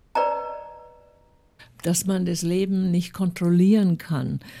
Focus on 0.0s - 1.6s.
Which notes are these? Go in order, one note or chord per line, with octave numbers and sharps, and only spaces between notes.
B4 D5 D#5 A#5